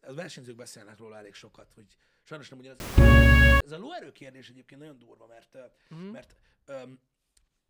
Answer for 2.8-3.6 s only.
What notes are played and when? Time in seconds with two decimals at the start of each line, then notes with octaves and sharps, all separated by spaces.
2.97 C2 A#2 C#3 C#5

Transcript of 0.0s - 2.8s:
A versenyzők beszélnek róla elég sokat, hogy sajnos nem ugyanaz.